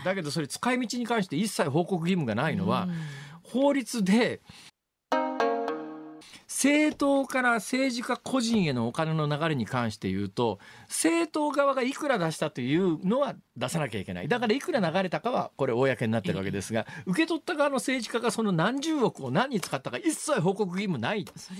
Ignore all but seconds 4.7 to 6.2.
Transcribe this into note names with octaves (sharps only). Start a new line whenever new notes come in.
C4 D#4
A#3 C#4
D#3